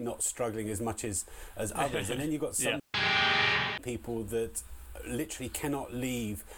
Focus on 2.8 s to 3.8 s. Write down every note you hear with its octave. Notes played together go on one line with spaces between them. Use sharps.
G#3 G4